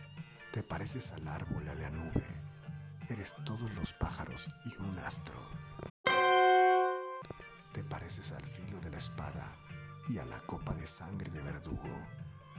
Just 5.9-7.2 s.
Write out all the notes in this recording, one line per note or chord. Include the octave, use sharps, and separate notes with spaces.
F#4 C5 G5